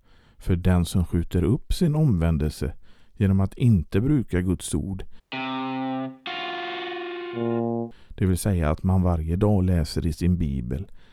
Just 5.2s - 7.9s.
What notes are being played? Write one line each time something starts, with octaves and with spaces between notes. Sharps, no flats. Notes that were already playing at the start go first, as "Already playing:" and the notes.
C3
F4 F#4
A#2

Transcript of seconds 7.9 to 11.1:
det vill säga att man varje dag läser i sin bibel